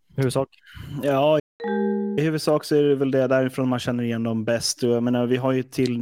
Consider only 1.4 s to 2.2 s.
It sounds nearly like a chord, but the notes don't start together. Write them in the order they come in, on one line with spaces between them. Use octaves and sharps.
A#4 G#3 G4